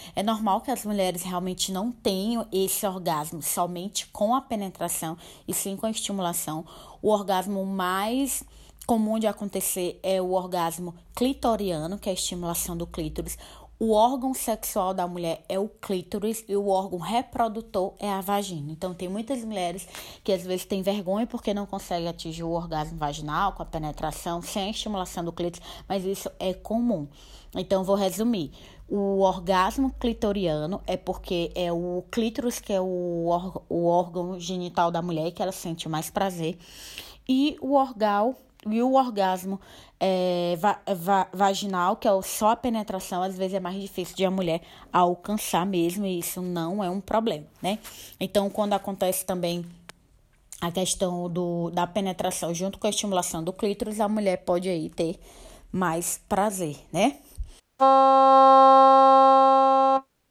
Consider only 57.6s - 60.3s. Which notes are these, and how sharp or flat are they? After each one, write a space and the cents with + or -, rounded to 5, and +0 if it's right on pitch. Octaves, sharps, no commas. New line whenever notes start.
C4 +40